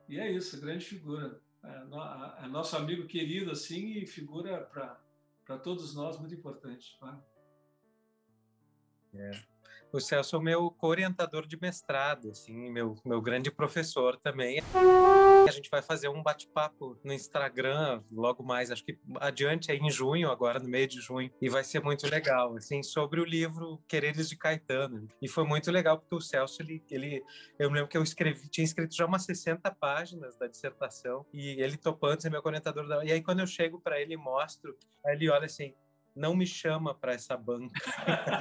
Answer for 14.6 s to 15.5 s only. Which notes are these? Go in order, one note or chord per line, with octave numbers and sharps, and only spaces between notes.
F#4
G4